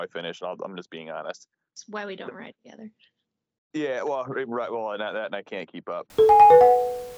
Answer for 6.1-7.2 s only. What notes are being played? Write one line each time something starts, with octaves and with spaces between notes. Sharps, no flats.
A4
G#5
G#5
B4
F#5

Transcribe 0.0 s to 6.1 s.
I finish. And I'll, I'm just being honest. That's why we don't ride together. Yeah, well, right. Well, that, that and I can't keep up.